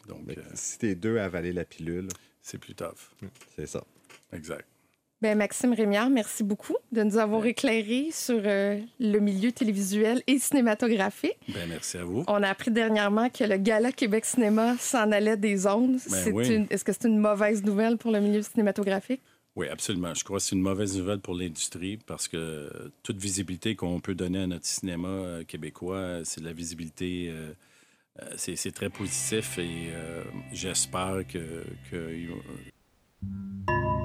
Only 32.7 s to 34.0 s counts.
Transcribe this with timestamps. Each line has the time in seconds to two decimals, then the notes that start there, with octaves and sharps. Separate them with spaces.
33.22 G2
33.68 D2 G#2 C3 F4 D#5 B5